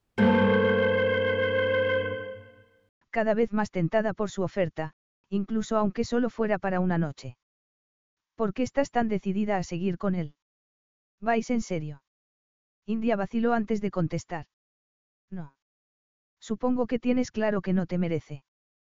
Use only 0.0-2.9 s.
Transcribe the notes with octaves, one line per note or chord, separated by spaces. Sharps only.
G2 A3 A#3 C5